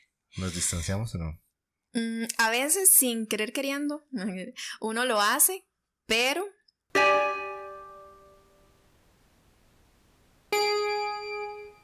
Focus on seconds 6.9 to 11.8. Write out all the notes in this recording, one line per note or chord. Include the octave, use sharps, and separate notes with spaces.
G4 D5 G#5
G#4 D7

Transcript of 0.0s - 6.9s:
¿Nos distanciamos o no? Mm, a veces sin querer queriendo, uno lo hace, pero